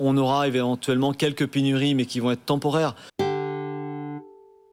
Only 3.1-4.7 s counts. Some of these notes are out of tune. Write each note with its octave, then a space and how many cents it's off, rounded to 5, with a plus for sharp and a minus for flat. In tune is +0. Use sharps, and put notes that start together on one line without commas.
D3 +0 G4 +0